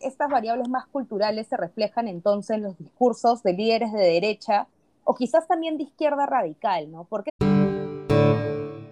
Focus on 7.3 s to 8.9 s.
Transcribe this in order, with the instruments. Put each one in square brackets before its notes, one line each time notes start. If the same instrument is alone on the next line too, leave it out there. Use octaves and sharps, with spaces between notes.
[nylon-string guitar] D3 G3
A2 D3